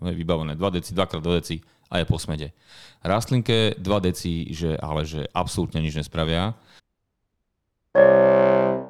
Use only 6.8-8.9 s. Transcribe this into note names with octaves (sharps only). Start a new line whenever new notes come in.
C2 C#5 D5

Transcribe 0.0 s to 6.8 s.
Je vybavené 2 deci, 2 krát 2 deci a je po smede. Rastlinke 2 deci, že, ale že absolútne nič nespravia.